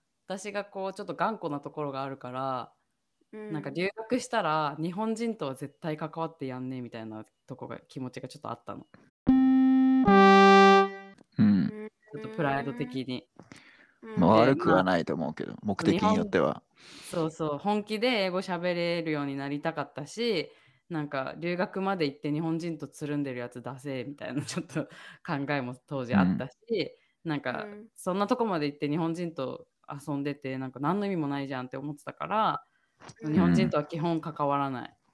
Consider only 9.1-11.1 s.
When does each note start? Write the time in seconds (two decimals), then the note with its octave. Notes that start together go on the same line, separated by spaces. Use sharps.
9.28 C4
10.07 G3 G4